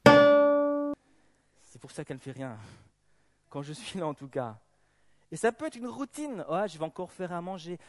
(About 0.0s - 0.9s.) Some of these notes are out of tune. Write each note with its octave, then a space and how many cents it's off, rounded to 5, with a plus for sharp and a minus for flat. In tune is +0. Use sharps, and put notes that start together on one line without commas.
D4 -25